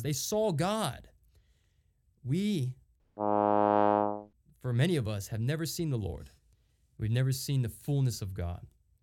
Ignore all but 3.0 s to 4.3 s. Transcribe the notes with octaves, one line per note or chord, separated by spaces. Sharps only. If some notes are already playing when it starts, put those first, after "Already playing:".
G#2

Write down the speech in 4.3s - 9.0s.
for many of us, have never seen the Lord. We've never seen the fullness of God.